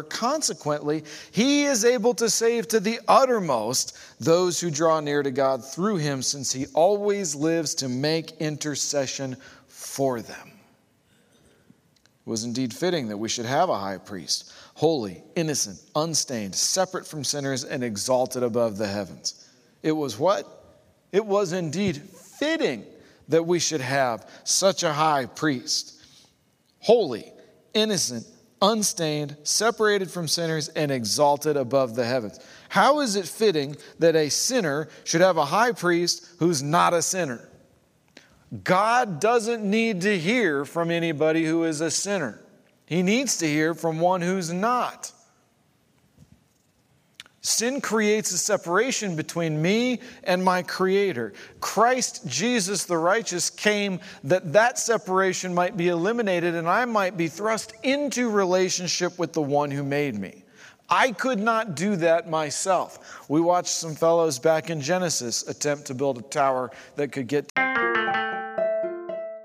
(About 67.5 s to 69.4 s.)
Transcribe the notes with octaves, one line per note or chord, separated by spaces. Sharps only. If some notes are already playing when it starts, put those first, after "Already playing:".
C4 G5
A#3
F4
A3
G5
A3
G5
E5
F4
E5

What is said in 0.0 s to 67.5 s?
Consequently, he is able to save to the uttermost those who draw near to God through him, since he always lives to make intercession for them. It was indeed fitting that we should have a high priest, holy, innocent, unstained, separate from sinners, and exalted above the heavens. It was what? It was indeed fitting that we should have such a high priest holy, innocent, unstained, separated from sinners, and exalted above the heavens. How is it fitting that a sinner should have a high priest who's not a sinner? God doesn't need to hear from anybody who is a sinner. He needs to hear from one who's not. Sin creates a separation between me and my Creator. Christ Jesus the righteous came that that separation might be eliminated and I might be thrust into relationship with the one who made me. I could not do that myself. We watched some fellows back in Genesis attempt to build a tower that could get